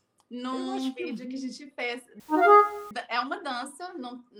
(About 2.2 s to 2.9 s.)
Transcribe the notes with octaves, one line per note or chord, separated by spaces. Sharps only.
D#4
F#4
F5
G#4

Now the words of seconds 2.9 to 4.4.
É uma dança. Não,